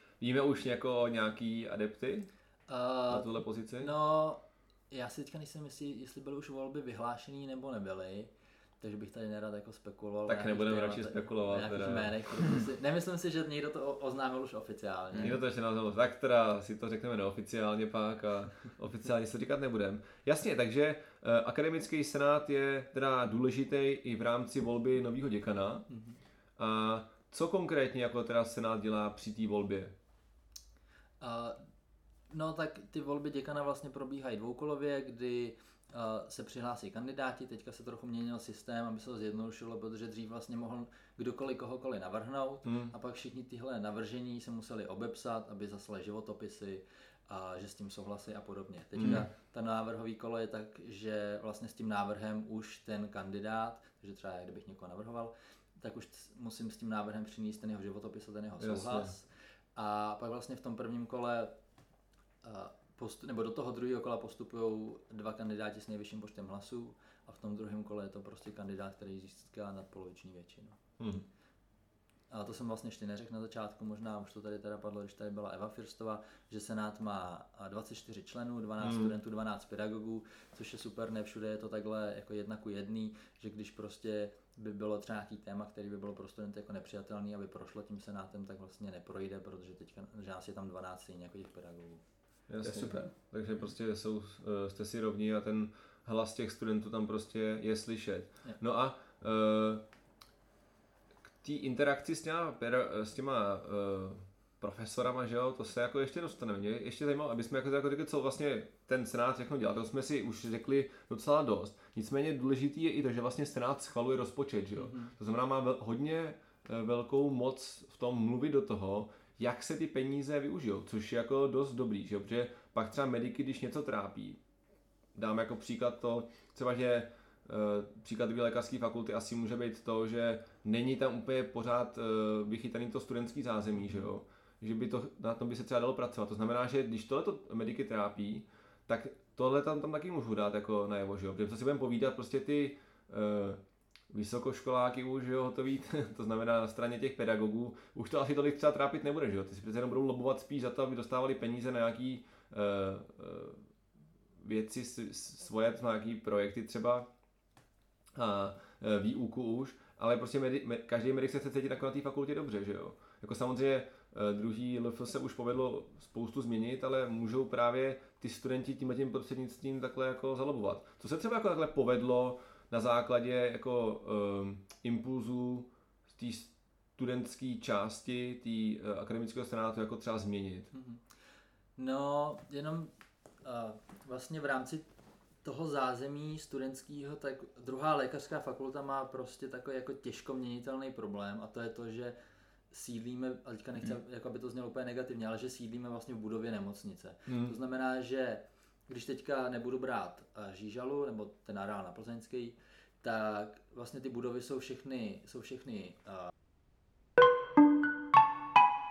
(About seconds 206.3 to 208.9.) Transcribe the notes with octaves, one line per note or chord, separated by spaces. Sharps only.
B4 C6
D4
F#6
A5 C#6
G#5 B5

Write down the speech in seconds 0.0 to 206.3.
Víme už jako nějaký adepty uh, na tuhle pozici? No, já si teďka nejsem jistý, jestli byly už volby vyhlášený nebo nebyly. Takže bych tady nerad jako spekuloval. Tak nebudeme radši spekulovat. Teda. Jménech, si, nemyslím si, že někdo to oznámil už oficiálně. Někdo to ještě nazval, tak teda si to řekneme neoficiálně pak a oficiálně se říkat nebudem. Jasně, takže uh, akademický senát je teda důležitý i v rámci volby nového děkana. Mm-hmm. A co konkrétně jako teda senát dělá při té volbě? Uh, no tak ty volby děkana vlastně probíhají dvoukolově, kdy uh, se přihlásí kandidáti, teďka se trochu měnil systém, aby se to zjednodušilo, protože dřív vlastně mohl kdokoliv kohokoliv navrhnout hmm. a pak všichni tyhle navržení se museli obepsat, aby zaslali životopisy, a že s tím souhlasí a podobně. Teďka hmm. ta návrhový kolo je tak, že vlastně s tím návrhem už ten kandidát, takže třeba kdybych někoho navrhoval, tak už musím s tím návrhem přinést ten jeho životopis a ten jeho souhlas. Jasně A pak vlastně v tom prvním kole postu, nebo do toho druhého kola postupují dva kandidáti s nejvyšším počtem hlasů a v tom druhém kole je to prostě kandidát, který získá nadpoloviční většinu. Hmm. A to jsem vlastně ještě neřekl na začátku, možná už to tady teda padlo, když tady byla Eva Firstová, že Senát má 24 členů, 12 hmm. studentů, 12 pedagogů, což je super, ne všude je to takhle jako jedna ku jedný, že když prostě by bylo třeba nějaký téma, který by bylo pro studenty jako nepřijatelný, aby prošlo tím Senátem, tak vlastně neprojde, protože teďka, že nás je tam 12 stejně jako těch pedagogů. Jasně. Je super. Takže prostě jsou, eh, jste si rovní a ten hlas těch studentů tam prostě je slyšet. Je. No a k té interakci s těma, s těma uh, profesorama, že jo, to se jako ještě dostaneme. Mě ještě zajímalo, aby jsme jako, jako řekli, co vlastně ten senát všechno dělá. To jsme si už řekli docela dost. Nicméně důležitý je i to, že vlastně senát schvaluje rozpočet, že jo. Mm-hmm. To znamená, má hodně velkou moc v tom mluvit do toho, jak se ty peníze využijou, což je jako dost dobrý, že? protože pak třeba mediky, když něco trápí, dám jako příklad to, třeba že příklad dvě lékařské fakulty asi může být to, že není tam úplně pořád uh, vychytaný to studentský zázemí, že jo? Že by to, na tom by se třeba dalo pracovat. To znamená, že když tohle mediky trápí, tak tohle tam, tam taky můžu dát jako najevo, že jo? Protože si budeme povídat, prostě ty uh, vysokoškoláky už jo, hotový, to znamená na straně těch pedagogů, už to asi tolik třeba trápit nebude, že jo? Ty si přece jenom budou lobovat spíš za to, aby dostávali peníze na nějaký uh, uh, věci svoje, na nějaký projekty třeba a výuku už, ale prostě medi, me, každý medic se chce cítit jako na té fakultě dobře, že jo? Jako samozřejmě uh, druhý LF se už povedlo spoustu změnit, ale můžou právě ty studenti tím tím prostřednictvím takhle jako zalobovat. Co se třeba jako takhle povedlo na základě jako um, impulzů z té studentské části té uh, akademického senátu jako třeba změnit? Mhm. No, jenom uh, vlastně v rámci toho zázemí studentského, tak druhá lékařská fakulta má prostě takový jako těžko měnitelný problém a to je to, že sídlíme, a teďka nechci, hmm. jako aby to znělo úplně negativně, ale že sídlíme vlastně v budově nemocnice. Hmm. To znamená, že když teďka nebudu brát eh, Žížalu nebo ten areál na Plzeňský, tak vlastně ty budovy jsou všechny, jsou všechny uh,